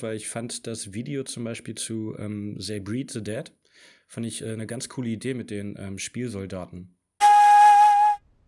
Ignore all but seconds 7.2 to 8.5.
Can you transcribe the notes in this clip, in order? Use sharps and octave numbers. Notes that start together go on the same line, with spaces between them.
G#5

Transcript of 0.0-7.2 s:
Weil ich fand das Video zum Beispiel zu ähm, They Breed the Dead, fand ich äh, eine ganz coole Idee mit den ähm, Spielsoldaten.